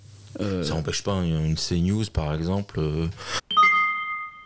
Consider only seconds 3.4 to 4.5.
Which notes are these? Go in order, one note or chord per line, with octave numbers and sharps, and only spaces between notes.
G7
D#6
C7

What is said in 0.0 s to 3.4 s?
Ça n'empêche pas une CNews, par exemple, de